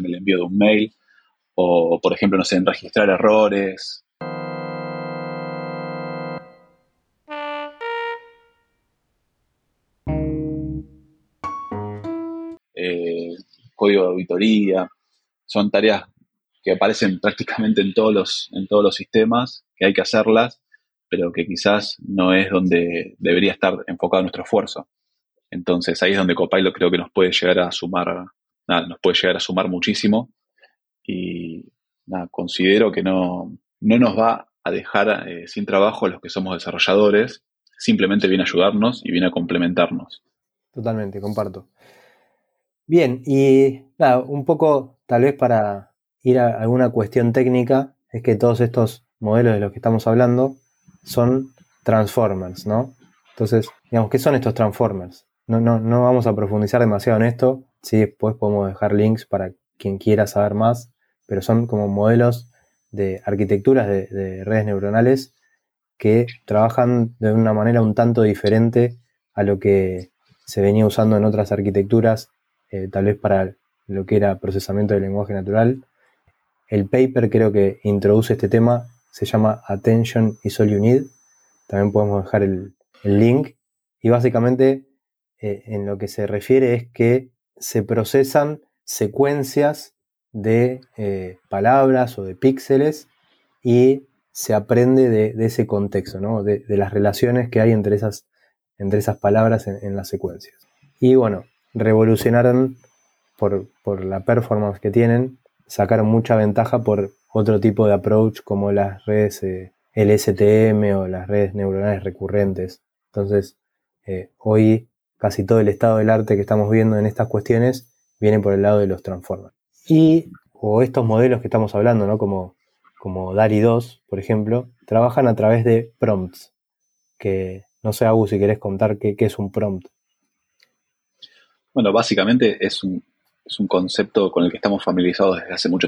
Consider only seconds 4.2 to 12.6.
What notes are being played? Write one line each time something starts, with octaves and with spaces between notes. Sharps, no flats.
D#3 F3 B3 C5
D4
A#4
C#2 D#3
C#6
G#2
E4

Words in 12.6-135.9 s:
eh, código de auditoría. Son tareas que aparecen prácticamente en todos, los, en todos los sistemas, que hay que hacerlas, pero que quizás no es donde debería estar enfocado nuestro esfuerzo. Entonces ahí es donde Copilot creo que nos puede llegar a sumar, nada, nos puede llegar a sumar muchísimo y considero que no, no nos va a dejar eh, sin trabajo a los que somos desarrolladores, simplemente viene a ayudarnos y viene a complementarnos. Totalmente, comparto. Bien, y nada, un poco tal vez para ir a alguna cuestión técnica, es que todos estos modelos de los que estamos hablando son transformers, ¿no? Entonces, digamos, ¿qué son estos transformers? No, no, no vamos a profundizar demasiado en esto, sí, después podemos dejar links para quien quiera saber más, pero son como modelos de arquitecturas de, redes neuronales que trabajan de una manera un tanto diferente a lo que se venía usando en otras arquitecturas, eh, tal vez para lo que era procesamiento del lenguaje natural. El paper creo que introduce este tema, se llama Attention is All You Need. También podemos dejar el, link. Y básicamente eh, en lo que se refiere es que se procesan secuencias de eh, palabras o de píxeles y se aprende de, ese contexto, ¿no? de, las relaciones que hay entre esas, entre esas palabras en, las secuencias. Y bueno, revolucionaron por, la performance que tienen, sacaron mucha ventaja por otro tipo de approach como las redes eh, LSTM o las redes neuronales recurrentes. Entonces, eh, hoy casi todo el estado del arte que estamos viendo en estas cuestiones viene por el lado de los transformers. Y, o estos modelos que estamos hablando, ¿no? Como, como DALI 2, por ejemplo, trabajan a través de prompts. Que no sé, Agu, si querés contar qué, es un prompt. Bueno, básicamente es un, es un, concepto con el que estamos familiarizados desde hace mucho